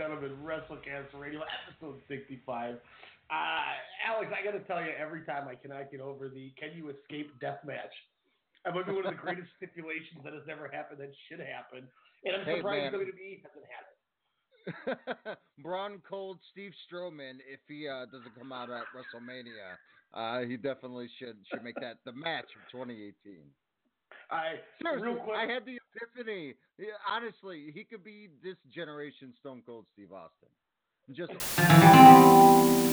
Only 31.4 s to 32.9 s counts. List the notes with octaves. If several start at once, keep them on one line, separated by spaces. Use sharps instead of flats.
F3
E3
G3
C4
B3